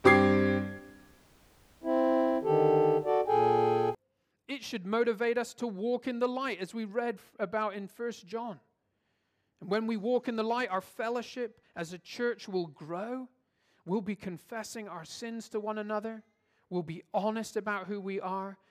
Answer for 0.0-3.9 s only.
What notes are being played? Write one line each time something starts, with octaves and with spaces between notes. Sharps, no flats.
G2 C4 G4 D6 G#6 C7
C4 E4
D3 D#3 G4 A4
F#4 A4 D5
A#2 G#4 A4 G5 G#5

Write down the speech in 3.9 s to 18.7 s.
It should motivate us to walk in the light, as we read about in 1 John. And when we walk in the light, our fellowship as a church will grow. We'll be confessing our sins to one another. We'll be honest about who we are.